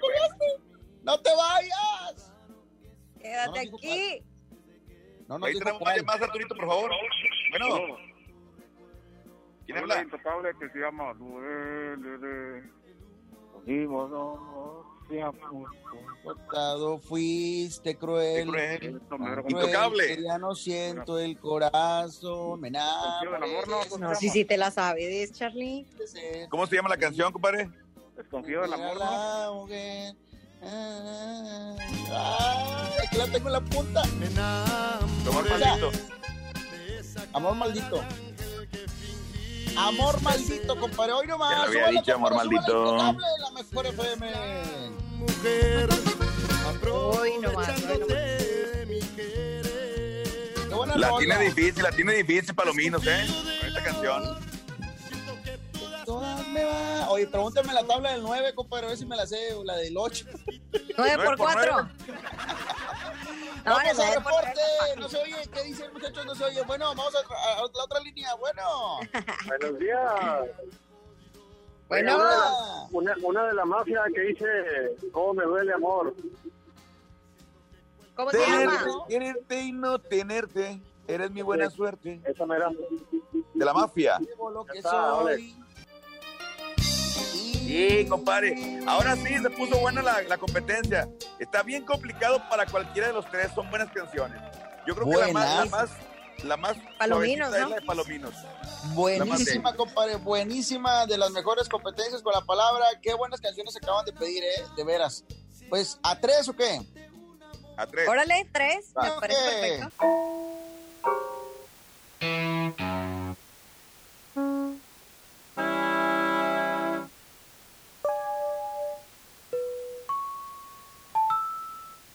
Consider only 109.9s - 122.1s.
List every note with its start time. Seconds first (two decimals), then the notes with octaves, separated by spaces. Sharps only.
109.99 E4 E5 G#5 B5
111.04 G4 G#4 C5 C#5 G5 A#5
112.22 E3
112.79 F#2
114.37 C#4
115.58 E3 G3 C#4 E4
118.05 D5 G#5
119.53 B4
120.09 C#6
121.15 A5
121.30 E6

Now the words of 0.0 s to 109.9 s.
colgaste? ¡No te vayas! Quédate No aquí. No nos Ahí tenemos cuál. más llamadas, Arturito, por favor. Bueno, ¿quién Habla que se llama Duele de no Cortado fuiste cruel. Cruel. Cruel, Intocable. ya no siento el corazón, me amor, no, enamoré. No, sí, sí te la sabes, Charlie. ¿Cómo se llama la canción, compadre? Desconfío del amor, ¿no? Ay, que la tengo en la punta. Amor maldito. Amor maldito. Amor maldito, compadre. Hoy nomás. Ya lo había dicho, amor maldito. La mejor FM. Nomás. hoy nomás. La tiene difícil, la tiene difícil, Palominos, ¿eh? Con esta canción. Todas me va. Oye, pregúntame la tabla del 9, compadre, a ver si me la sé, o la del 8. 9 por 4. Vamos no, a no, reporte. No se oye. ¿Qué dicen, muchachos? No se oye. Bueno, vamos a, a- a la otra línea. Bueno. Buenos días. Bueno. Una, una, una de la mafia que dice, ¿cómo me duele amor? ¿Cómo se Tenerte, llama? quererte y no tenerte. Eres mi buena Sí. suerte. Esa mera. De la mafia. Lo que soy. Sí, compadre. Ahora sí se puso buena la, la competencia. Está bien complicado para cualquiera de los tres. Son buenas canciones. Yo creo que la más, la más, la más Palominos, ¿no? es la de Palominos. Buenísima, compadre. Buenísima. De las mejores competencias con la palabra. Qué buenas canciones se acaban de pedir, ¿eh? De veras. Pues, ¿a tres o qué? A tres. Órale, 3. Me Ah, parece ok.